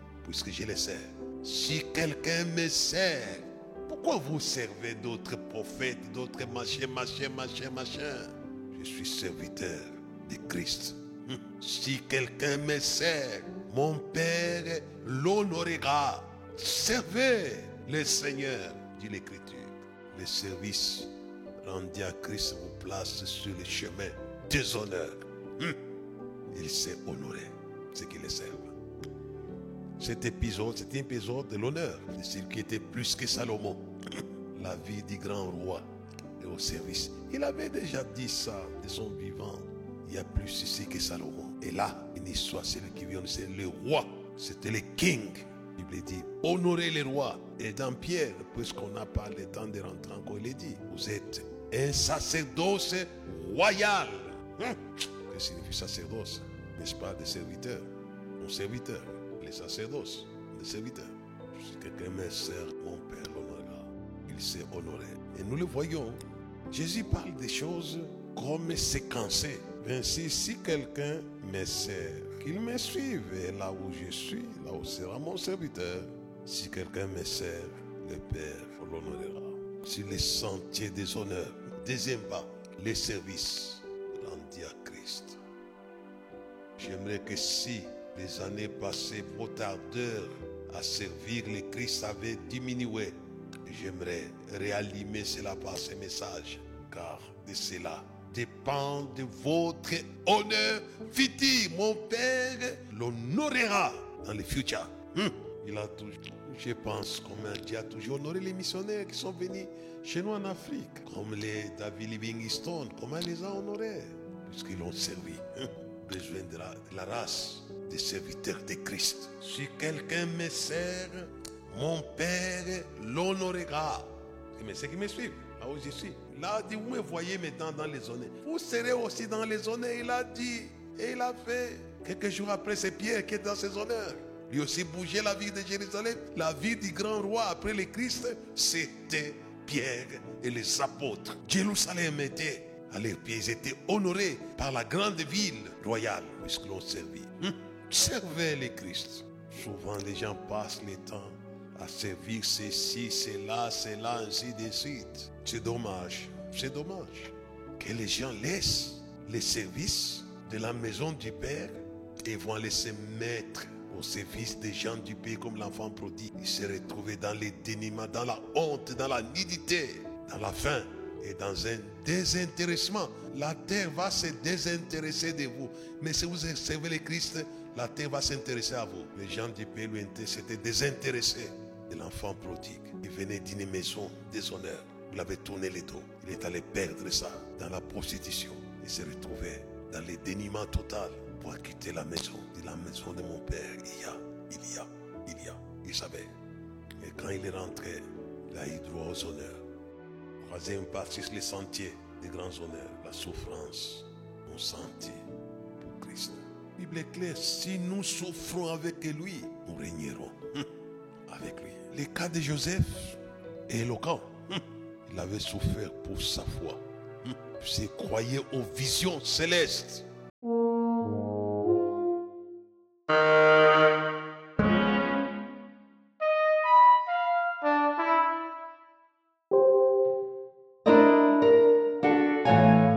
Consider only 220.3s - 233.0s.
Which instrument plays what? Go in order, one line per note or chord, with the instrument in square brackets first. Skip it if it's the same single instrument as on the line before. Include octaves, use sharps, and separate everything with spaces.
[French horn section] A#3
G#2
F4
[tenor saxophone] D#3
[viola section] F3 B3 C#4 [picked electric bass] G#3
[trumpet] D#5
B5
F5
D4
E4
[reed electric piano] G4 C5
[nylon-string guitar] D4 E4 A#4 C5 D5 D#5
A#4
D4 F#4 A4
A2 E3 G#3 C#5 F5 G#5